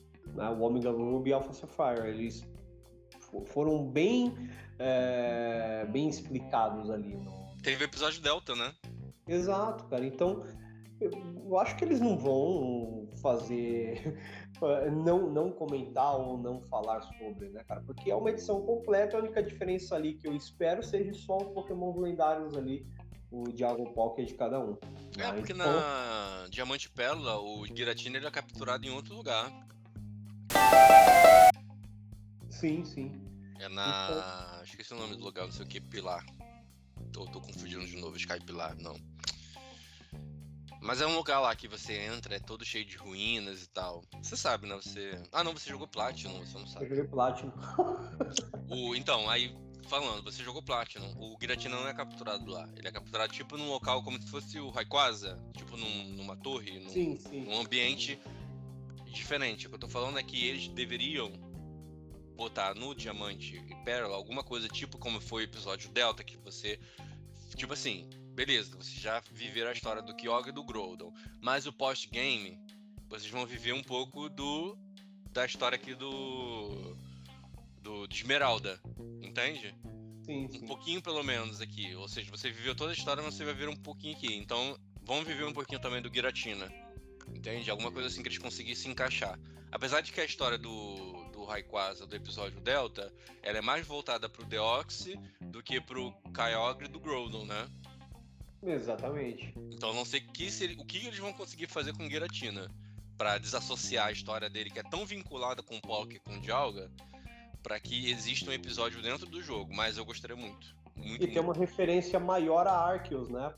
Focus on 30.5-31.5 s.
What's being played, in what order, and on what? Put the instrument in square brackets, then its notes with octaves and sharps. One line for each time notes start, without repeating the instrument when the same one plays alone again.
[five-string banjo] G4 [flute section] A5
[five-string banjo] E5 [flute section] G5
[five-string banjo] E5 [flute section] G5
[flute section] F#5
[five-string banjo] C5
[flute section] F5
[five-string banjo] E5 [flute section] F#5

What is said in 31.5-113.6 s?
Sim, sim. É na. Então... Esqueci o nome do lugar, não sei o que, Pilar. Tô, tô confundindo de novo, Sky Pilar, não. Mas é um lugar lá que você entra, é todo cheio de ruínas e tal. Você sabe, né? Você. Ah, não, você jogou Platinum, você não sabe. Eu joguei Platinum. o... Então, aí, falando, você jogou Platinum. O Giratina não é capturado lá. Ele é capturado, tipo, num local como se fosse o Rayquaza. Tipo, num, numa torre. Num, sim, sim. Num ambiente diferente. O que eu tô falando é que eles deveriam botar no Diamante e Pérola alguma coisa tipo como foi o episódio Delta, que você. Tipo assim, beleza, vocês já viveram a história do Kyogre e do Groudon, mas o post-game, vocês vão viver um pouco do da história aqui do do de Esmeralda, entende? Sim, sim. Um pouquinho pelo menos aqui, ou seja, você viveu toda a história, mas você vai ver um pouquinho aqui. Então, vamos viver um pouquinho também do Giratina. Entende? Alguma coisa assim que eles conseguissem encaixar. Apesar de que a história do, do Rayquaza, do episódio Delta, ela é mais voltada pro Deoxy do que pro Kyogre do Groudon, né? Exatamente. Então não sei que o que eles vão conseguir fazer com Giratina para desassociar a história dele, que é tão vinculada com o Poké e com o Dialga, para que exista um episódio dentro do jogo, mas eu gostaria muito. muito e tem uma referência maior a Arceus, né?